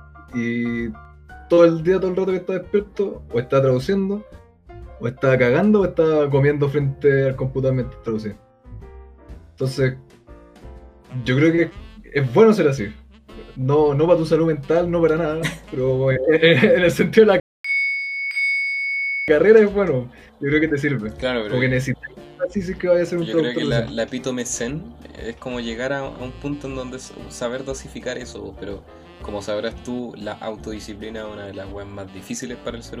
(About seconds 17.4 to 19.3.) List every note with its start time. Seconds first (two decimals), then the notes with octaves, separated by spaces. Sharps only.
17.64 C#7
18.31 C#7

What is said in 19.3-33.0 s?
carrera es bueno. Yo creo que te sirve. Claro, pero Porque necesitas así es que vaya a ser un yo creo que la, la epítome zen es como llegar a, a un punto en donde saber dosificar eso, pero como sabrás tú, la autodisciplina es una de las weas más difíciles para el ser